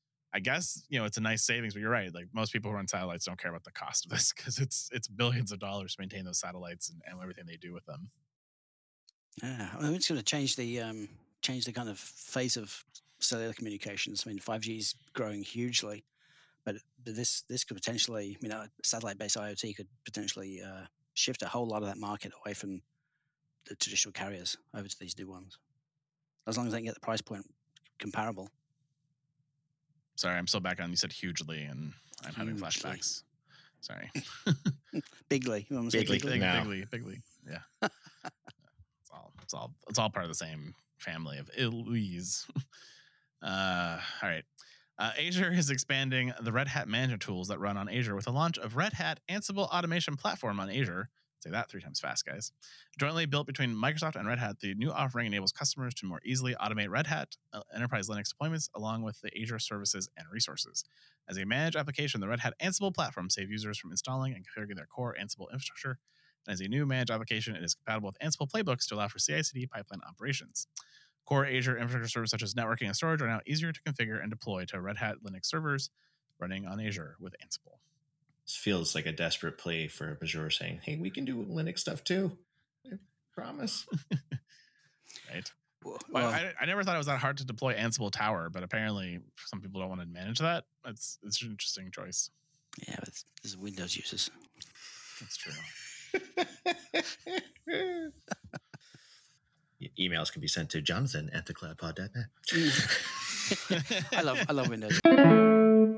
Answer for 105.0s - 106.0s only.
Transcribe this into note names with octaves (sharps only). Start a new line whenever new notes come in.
E4
C4
C#4
E3
A3